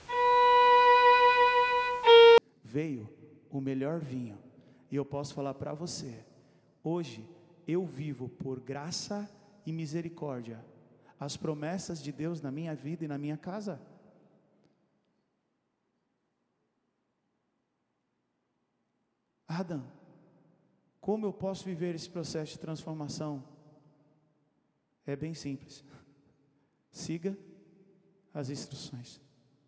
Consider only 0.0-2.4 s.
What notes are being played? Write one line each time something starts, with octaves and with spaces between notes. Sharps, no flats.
B4
A#4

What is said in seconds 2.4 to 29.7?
veio o melhor vinho. E eu posso falar para você, hoje eu vivo por graça e misericórdia as promessas de Deus na minha vida e na minha casa. Adam, como eu posso viver esse processo de transformação? É bem simples. Siga as instruções.